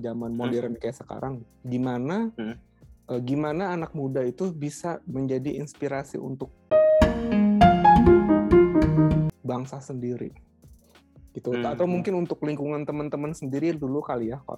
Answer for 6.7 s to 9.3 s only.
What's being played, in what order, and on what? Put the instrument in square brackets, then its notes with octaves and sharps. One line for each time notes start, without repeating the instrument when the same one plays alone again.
[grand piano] D#5
[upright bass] A#3
G#3
[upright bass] F3 [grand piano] F5
[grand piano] G#5
[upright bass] A#3
[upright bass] G#3 [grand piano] F4
[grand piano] D#4
[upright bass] F3 [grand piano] F4
[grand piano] D#4
[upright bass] D#3
[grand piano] D#4
[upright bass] D#3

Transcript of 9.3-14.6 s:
bangsa sendiri, gitu? Hmm. Atau mungkin untuk lingkungan teman-teman sendiri dulu kali ya,